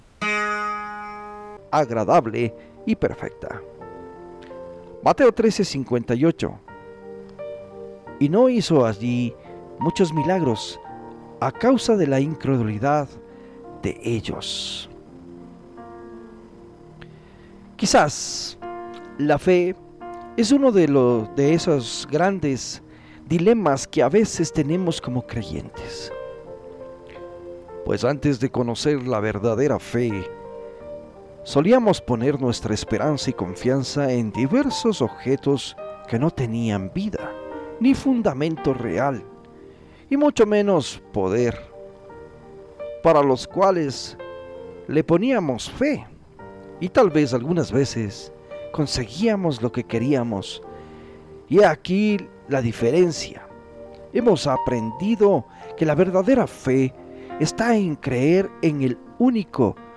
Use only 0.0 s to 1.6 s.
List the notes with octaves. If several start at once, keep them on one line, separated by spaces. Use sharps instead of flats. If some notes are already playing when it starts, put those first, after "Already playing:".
G#3